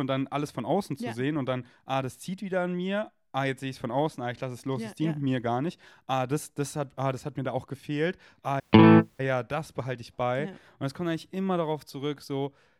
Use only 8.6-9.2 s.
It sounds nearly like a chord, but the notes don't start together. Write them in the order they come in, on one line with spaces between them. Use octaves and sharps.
A2 E3 A3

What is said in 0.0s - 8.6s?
und dann alles von außen zu Ja. sehen und dann, ah, das zieht wieder an mir, ah, jetzt sehe ich es von außen, ah, ich lasse es los, Ja, es dient ja. mir gar nicht, ah das, das, hat, ah, das hat mir da auch gefehlt, ah